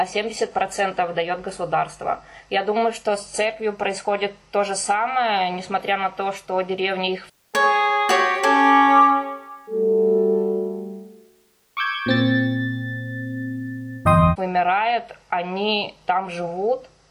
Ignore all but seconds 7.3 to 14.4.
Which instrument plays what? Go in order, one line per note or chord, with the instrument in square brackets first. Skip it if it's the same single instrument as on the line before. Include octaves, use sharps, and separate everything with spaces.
[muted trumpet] G#4 [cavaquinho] C#5
[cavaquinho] F#4 C#5 [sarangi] G4
[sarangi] C#4 [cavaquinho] A4 G#5 [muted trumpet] C#5 [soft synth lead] D6
[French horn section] G3 A3 F#4 A4
[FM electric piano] C#6 D6 E6 G6 G#6
A#2 C4 A6
G1 E2 D#5 G5 C6 D#6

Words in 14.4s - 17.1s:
вымирает, они там живут,